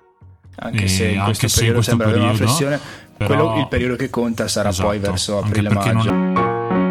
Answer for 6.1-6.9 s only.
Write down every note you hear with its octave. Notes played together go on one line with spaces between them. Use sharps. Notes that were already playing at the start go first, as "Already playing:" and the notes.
Already playing: F#3 C#4
A#2 C#6
F#3 C#4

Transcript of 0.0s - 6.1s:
anche se in anche questo se in periodo sembra avere una periodo, flessione, però- quello, il periodo che conta sarà Esatto, poi verso anche aprile perché non maggio.